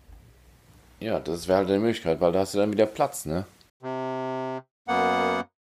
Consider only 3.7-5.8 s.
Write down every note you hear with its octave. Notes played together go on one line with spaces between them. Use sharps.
C3
F#2 A#3 B3 F#5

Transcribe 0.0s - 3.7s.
Ja, das wäre halt eine Möglichkeit, weil da hast du dann wieder Platz, ne?